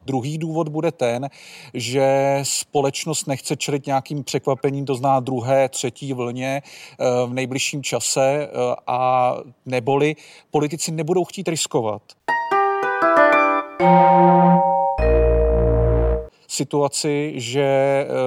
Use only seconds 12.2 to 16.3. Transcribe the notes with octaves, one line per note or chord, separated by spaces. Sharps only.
A#5
G4
B4
E4
D4
D6
F3 C#5 G5 A#5
A#1 A#4 D#5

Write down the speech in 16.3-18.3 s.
situaci, že eh,